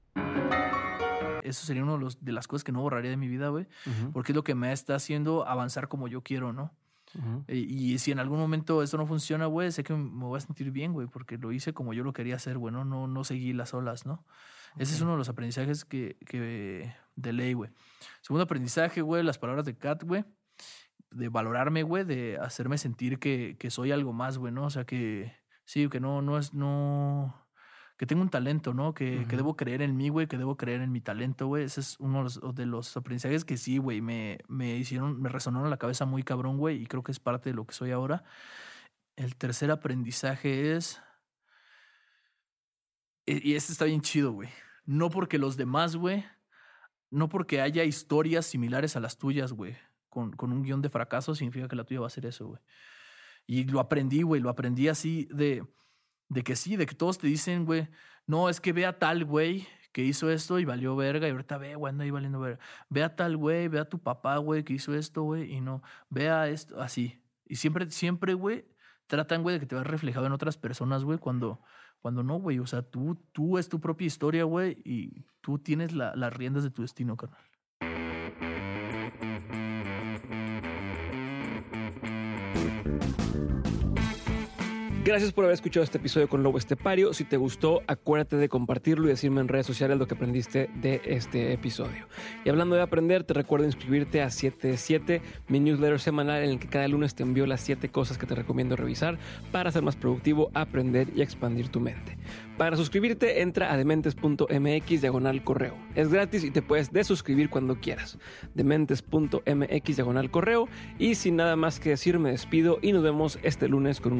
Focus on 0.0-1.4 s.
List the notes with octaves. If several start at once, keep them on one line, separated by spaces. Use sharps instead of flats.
C#2 F#2 D3
D3 F#3 C4 C#4
F#5 D#6 E6 A6 A#6 C7
C#6
A#4 F#5
B1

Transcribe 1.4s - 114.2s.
Eso sería una de las cosas que no borraría de mi vida, güey, porque es lo que me está haciendo avanzar como yo quiero, ¿no? Y, y si en algún momento esto no funciona, güey, sé que me voy a sentir bien, güey, porque lo hice como yo lo quería hacer, güey, no, no, no seguí las olas, ¿no? Ese es uno de los aprendizajes que, que de ley, güey. Segundo aprendizaje, güey, las palabras de Kat, güey, de valorarme, güey, de hacerme sentir que, que soy algo más, güey, ¿no? O sea, que sí, que no, no es, no, que tengo un talento, ¿no? Que, que debo creer en mí, güey, que debo creer en mi talento, güey. Ese es uno de los, de los aprendizajes que sí, güey, me, me hicieron, me resonaron en la cabeza muy cabrón, güey, y creo que es parte de lo que soy ahora. El tercer aprendizaje es. Y y este está bien chido, güey. No porque los demás, güey, no porque haya historias similares a las tuyas, güey, con, con un guion de fracaso, significa que la tuya va a ser eso, güey. Y lo aprendí, güey, lo aprendí así de, De que sí, de que todos te dicen, güey, no, es que ve a tal güey que hizo esto y valió verga y ahorita ve, güey, anda ahí valiendo verga. Ve a tal güey, ve a tu papá, güey, que hizo esto, güey, y no, ve a esto, así. Y siempre, siempre, güey, tratan, güey, de que te veas reflejado en otras personas, güey, cuando, cuando no, güey. O sea, tú, tú es tu propia historia, güey, y tú tienes la- las riendas de tu destino, carnal. Gracias por haber escuchado este episodio con Lobo Estepario. Si te gustó, acuérdate de compartirlo y decirme en redes sociales lo que aprendiste de este episodio. Y hablando de aprender, te recuerdo inscribirte a 77, mi newsletter semanal en el que cada lunes te envío las 7 cosas que te recomiendo revisar para ser más productivo, aprender y expandir tu mente. Para suscribirte, entra a dementes.mx diagonal correo. Es gratis y te puedes desuscribir cuando quieras. Dementes.mx diagonal correo. Y sin nada más que decir, me despido y nos vemos este lunes con un